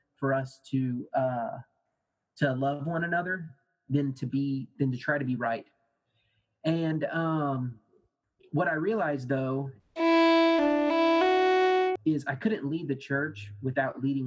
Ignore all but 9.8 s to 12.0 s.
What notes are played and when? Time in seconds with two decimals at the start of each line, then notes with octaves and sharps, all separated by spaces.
9.99 E4
10.60 D4
10.90 E4
11.21 F#4